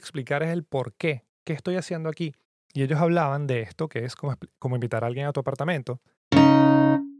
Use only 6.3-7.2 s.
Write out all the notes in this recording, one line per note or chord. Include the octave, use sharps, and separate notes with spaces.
C#3 D#4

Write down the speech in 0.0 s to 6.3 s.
explicar es el por qué ¿qué estoy haciendo aquí? Y ellos hablaban de esto, que es como, como invitar a alguien a tu apartamento,